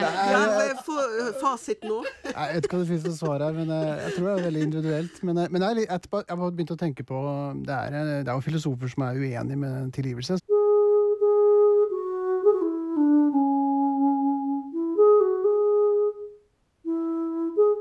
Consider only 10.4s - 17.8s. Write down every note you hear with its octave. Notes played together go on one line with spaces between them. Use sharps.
G#4
G#4
F#4
G#4
F#4
E4
D4
C#4
E4
G#4
F#4
G#4
E4
G#4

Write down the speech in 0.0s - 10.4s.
Ja, få fasit nå. Jeg vet ikke hva det finnes noe svar her, men eh, jeg tror det er veldig individuelt. Men, eh, men jeg, er etterpå, jeg har begynt å tenke på Det er, eh, det er jo filosofer som er uenige med tilgivelse.